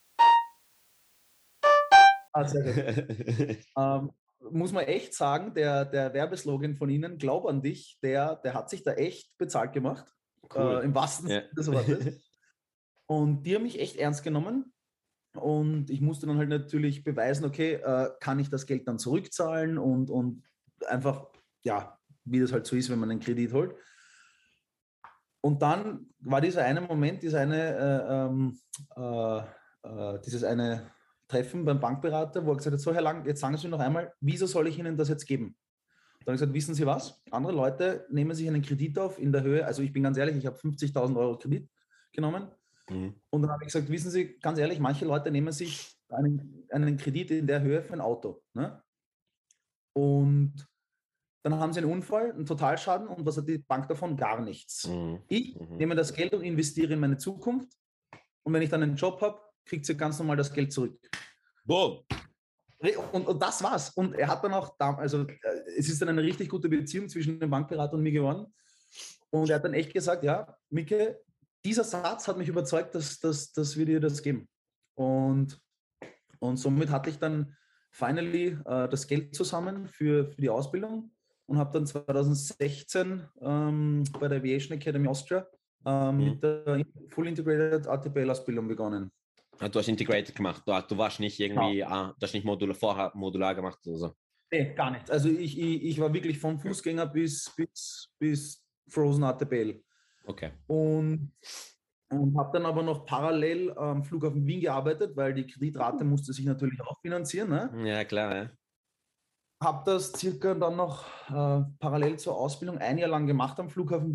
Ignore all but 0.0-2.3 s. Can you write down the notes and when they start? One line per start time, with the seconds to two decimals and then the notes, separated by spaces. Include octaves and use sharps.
0.19 A#5
1.63 D5
1.92 G5